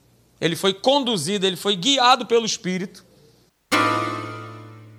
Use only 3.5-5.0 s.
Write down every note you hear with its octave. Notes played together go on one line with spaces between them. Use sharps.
A2 D4 D#4 F4 B4 E5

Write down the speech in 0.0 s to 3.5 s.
ele foi conduzido, ele foi guiado pelo Espírito.